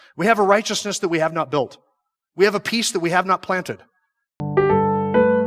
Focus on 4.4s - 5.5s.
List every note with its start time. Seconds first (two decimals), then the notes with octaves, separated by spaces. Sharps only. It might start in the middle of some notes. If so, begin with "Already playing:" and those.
Already playing: G2 D3
4.57 G4
4.70 G2 A4
5.14 A3 B4